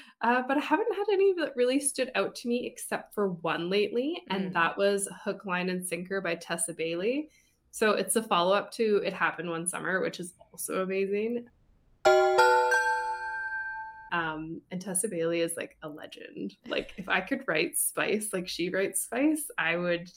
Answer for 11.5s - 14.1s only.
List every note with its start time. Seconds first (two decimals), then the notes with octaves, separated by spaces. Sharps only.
12.05 F#4 D#5 G5 F6
12.38 B4 A5 F6 F#6
12.71 A5 G6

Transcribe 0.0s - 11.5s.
uh, but I haven't had any that really stood out to me except for one lately, and mm. that was Hook, Line, and Sinker by Tessa Bailey. So it's a follow up to It Happened One Summer, which is also amazing.